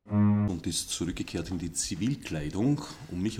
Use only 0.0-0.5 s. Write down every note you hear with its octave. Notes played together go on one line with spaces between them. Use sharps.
G#2